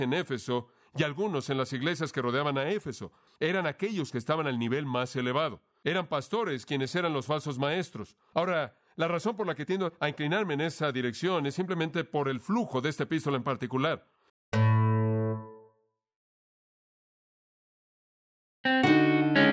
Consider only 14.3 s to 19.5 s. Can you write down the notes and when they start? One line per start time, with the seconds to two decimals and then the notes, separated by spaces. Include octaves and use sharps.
14.53 A2
18.65 C4
18.83 D3 D#4 F#4
19.36 G#3 C#4